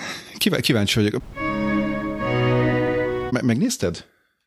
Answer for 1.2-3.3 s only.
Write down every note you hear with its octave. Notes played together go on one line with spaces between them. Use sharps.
C#3 G#3 D#4 C#5
B2 B3 D#4 C#5
B4
F#4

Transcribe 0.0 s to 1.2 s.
Kív- kíváncsi vagyok.